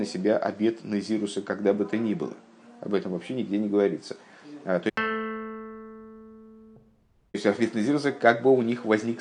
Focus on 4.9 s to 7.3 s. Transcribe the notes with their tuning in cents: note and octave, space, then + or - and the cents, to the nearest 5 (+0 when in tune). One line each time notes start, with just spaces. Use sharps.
A3 +0 C5 +0